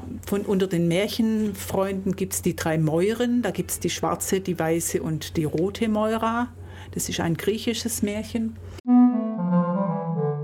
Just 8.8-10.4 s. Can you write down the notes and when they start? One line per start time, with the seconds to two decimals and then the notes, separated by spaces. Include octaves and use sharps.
8.87 B3
9.12 A3
9.37 F3
9.50 F3
9.63 F3
9.75 G3
9.88 E3
10.13 D3